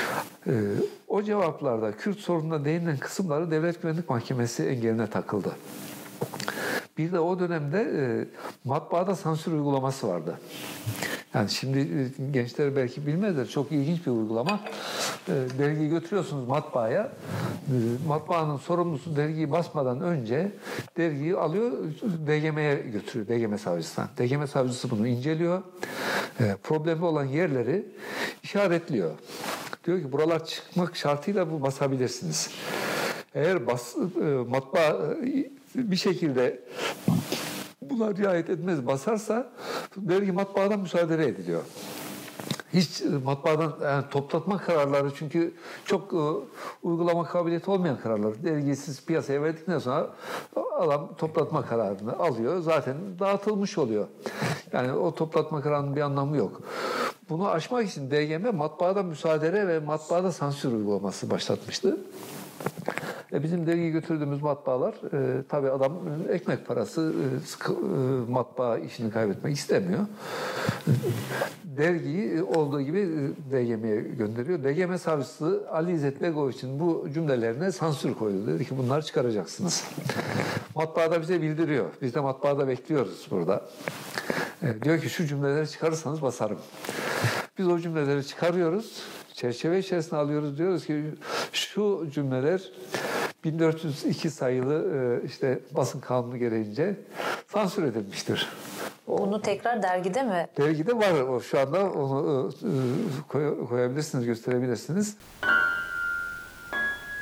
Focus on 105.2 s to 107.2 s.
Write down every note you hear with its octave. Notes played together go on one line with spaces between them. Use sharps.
F#6
F6 G6
G#6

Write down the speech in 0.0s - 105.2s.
E, o cevaplarda Kürt sorununa değinilen kısımları Devlet Güvenlik Mahkemesi engeline takıldı. Bir de o dönemde e, matbaada sansür uygulaması vardı. Yani şimdi e, gençler belki bilmezler. Çok ilginç bir uygulama. E, dergiyi götürüyorsunuz matbaaya. E, matbaanın sorumlusu dergiyi basmadan önce dergiyi alıyor DGM'ye götürüyor. DGM savcısına. DGM savcısı bunu inceliyor. Problemi olan yerleri işaretliyor. Diyor ki buralar çıkmak şartıyla bu basabilirsiniz. Eğer bas, matbaa bir şekilde buna riayet etmez basarsa dergi matbaadan müsaade ediliyor. Hiç e, matbaadan yani toplatma kararları çünkü çok e, uygulama kabiliyeti olmayan kararlar. Dergiyi siz piyasaya verdikten sonra adam toplatma kararını alıyor. Zaten dağıtılmış oluyor. Yani o toplatma kararının bir anlamı yok. Bunu aşmak için DGM matbaada müsaade ve matbaada sansür uygulaması başlatmıştı. E bizim dergi götürdüğümüz matbaalar e, tabii adam ekmek parası e, sıkı, e, matbaa işini kaybetmek istemiyor. dergiyi olduğu gibi DGM'ye gönderiyor. DGM savcısı Ali İzzet Begoviç'in bu cümlelerine sansür koydu. Dedi ki bunları çıkaracaksınız. Matbaada bize bildiriyor. Biz de matbaada bekliyoruz burada. E, diyor ki şu cümleleri çıkarırsanız basarım. Biz o cümleleri çıkarıyoruz. Çerçeve içerisine alıyoruz. Diyoruz ki şu cümleler 1402 sayılı e, işte basın kanunu gereğince sansür edilmiştir. Bunu tekrar dergide mi? Dergide var o şu anda onu e, koyabilirsiniz, gösterebilirsiniz.